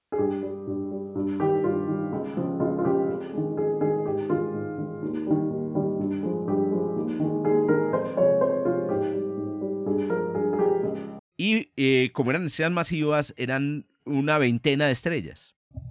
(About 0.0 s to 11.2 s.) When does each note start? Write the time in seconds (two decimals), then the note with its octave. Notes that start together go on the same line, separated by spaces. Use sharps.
0.12 G#4
0.18 G2 G4
0.43 G3
0.67 G2
0.91 G3
1.15 G2
1.40 D#3 G3 G4
1.64 G2 F4
1.88 D#3 G3
2.12 C#2
2.37 C#3 F3
2.60 C#2 F4
2.78 F4
2.85 C#3 F3 G4
3.09 F2
3.33 D#3 G#3
3.57 F2 G#4
3.81 D#3 G#3 G#4
4.05 G#2 G4
4.30 D#3 G#3 F4
4.54 G#2
4.78 D#3 G#3
5.02 D#2
5.27 D#3 G3
5.50 D#2
5.75 D#3 G3
5.99 G2
6.23 F3 G#3
6.48 G2 G4
6.71 F3 G#3
6.96 D#2
7.20 D#3 G#3
7.44 D#2 G#4
7.68 D#3 G#3 A#4
7.92 F2 C5
8.17 C3 F3 G#3 C#5
8.41 F2 C5
8.65 C3 F3 G#3 F4
8.89 G#2 G4
9.14 G3
9.37 G#2
9.61 G3
9.86 G2 G#4
10.10 F3 G#3 A#4
10.35 G2 G#4
10.53 G#4
10.59 F3 G#3 G4
10.83 C#2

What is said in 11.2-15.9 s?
y eh, como eran estrellas masivas, eran una veintena de estrellas.